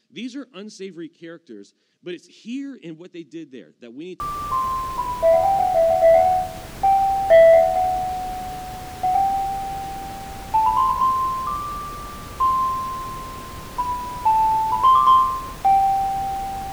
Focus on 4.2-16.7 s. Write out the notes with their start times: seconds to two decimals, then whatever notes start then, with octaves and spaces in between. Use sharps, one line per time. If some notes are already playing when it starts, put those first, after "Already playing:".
Already playing: D6
4.52 C6
4.98 B5
5.23 E5
5.33 F#5
5.43 G5
5.59 F#5
5.74 E5
5.90 F#5
6.02 E5
6.14 F#5
6.25 F#5
6.83 G5
7.30 E5
7.53 F#5
7.76 F#5
9.03 F#5
9.14 G5
10.54 A5
10.66 B5
10.77 C6
10.89 B5
11.01 C6
11.47 D6
12.40 C6
13.78 B5
14.25 A5
14.72 B5
14.84 C6
14.95 D6
15.07 C6
15.65 G5